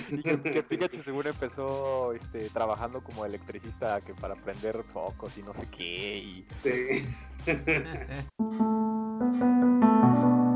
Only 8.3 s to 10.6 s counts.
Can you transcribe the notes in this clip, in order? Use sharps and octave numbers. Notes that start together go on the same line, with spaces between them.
A3
A3
B3
B3
B3
A3
B2
D4
B3